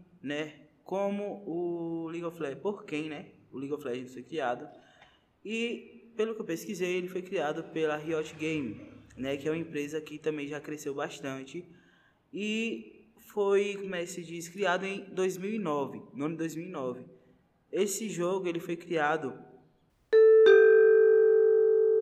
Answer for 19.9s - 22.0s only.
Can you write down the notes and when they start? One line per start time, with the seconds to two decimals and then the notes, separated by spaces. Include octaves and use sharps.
20.13 A4
20.46 G4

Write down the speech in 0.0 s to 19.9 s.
né, como o League of Legends, por quem, né, o League of Legends foi criado. E pelo que eu pesquisei, ele foi criado pela Riot Game, né, que é uma empresa que também já cresceu bastante e foi, como é que se diz, criado em 2009, no ano de 2009. Esse jogo ele foi criado